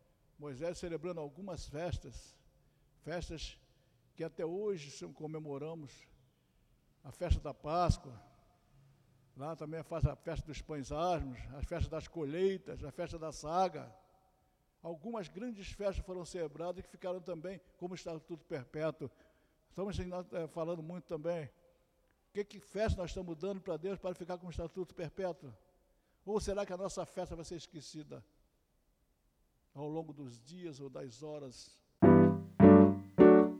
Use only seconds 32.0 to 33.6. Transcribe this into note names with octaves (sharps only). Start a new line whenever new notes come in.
G2 E3 G3 B3
G2 F#3 A3 D4
F#3 A3 D4 F#4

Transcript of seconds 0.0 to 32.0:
Moisés celebrando algumas festas, festas que até hoje comemoramos, a festa da Páscoa, lá também faz a festa dos pães asmos, as festas das colheitas, a festa da saga. Algumas grandes festas foram celebradas que ficaram também como estatuto perpétuo. Estamos eh, falando muito também. Que, que festa nós estamos dando para Deus para ficar com estatuto perpétuo? Ou será que a nossa festa vai ser esquecida ao longo dos dias, ou das horas,